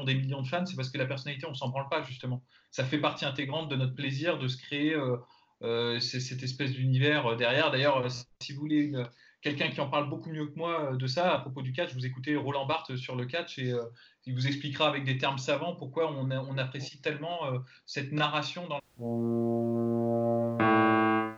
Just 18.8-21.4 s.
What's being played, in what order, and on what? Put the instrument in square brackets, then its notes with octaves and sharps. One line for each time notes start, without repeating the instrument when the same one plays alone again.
[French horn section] A#2
[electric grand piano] A2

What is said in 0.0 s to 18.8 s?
ont des millions de fans, c'est parce que la personnalité, on s'en branle pas, justement. Ça fait partie intégrante de notre plaisir de se créer euh, euh, cette espèce d'univers derrière. D'ailleurs, si vous voulez une quelqu'un qui en parle beaucoup mieux que moi euh, de ça à propos du catch. Vous écoutez Roland Barthes sur le catch et euh, il vous expliquera avec des termes savants pourquoi on, apprécie tellement euh, cette narration dans